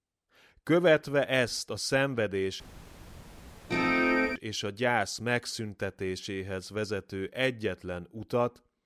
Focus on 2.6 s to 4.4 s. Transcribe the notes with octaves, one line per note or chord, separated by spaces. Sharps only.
A3 C4 D#4 F4 A4 D7